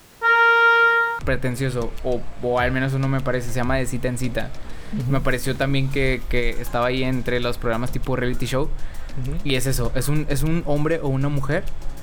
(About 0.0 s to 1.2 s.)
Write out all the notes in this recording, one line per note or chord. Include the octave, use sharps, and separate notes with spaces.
A#4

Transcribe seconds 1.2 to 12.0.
pretencioso, o, o al menos uno me parece, se llama de cita en cita. Ujú. Me pareció también que, que estaba ahí entre los programas tipo reality show. Ujú. Y es eso, es un, es un hombre o una mujer